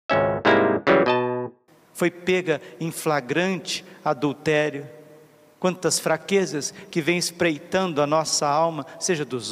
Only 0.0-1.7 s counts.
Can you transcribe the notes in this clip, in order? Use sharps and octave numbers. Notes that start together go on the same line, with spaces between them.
G#1 C#2 C#4 E5
G#2 C3 G3 G#3 A#3 E4
C#3 E3 F#3 G3
B2 D#5 A5